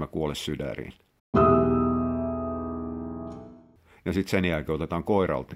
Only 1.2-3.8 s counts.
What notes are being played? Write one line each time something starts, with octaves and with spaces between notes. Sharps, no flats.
B1 E2 G4 E5 D#6 E6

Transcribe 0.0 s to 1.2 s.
mä kuole sydäriin